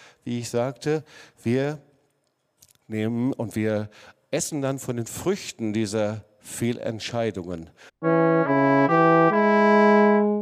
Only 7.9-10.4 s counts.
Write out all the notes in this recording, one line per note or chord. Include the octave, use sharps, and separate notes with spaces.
E3 C#4
C#3 E4
E3 G4
G#3 E4